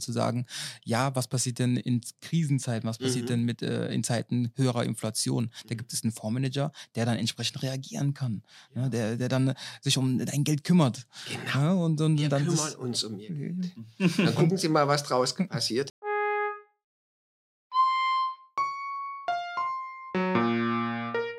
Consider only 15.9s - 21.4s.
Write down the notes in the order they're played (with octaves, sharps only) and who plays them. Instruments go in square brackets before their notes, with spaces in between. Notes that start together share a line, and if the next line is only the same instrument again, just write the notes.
[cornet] G#4
[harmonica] C6
[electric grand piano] C#6
F5
C6
F#3
A#2
A#4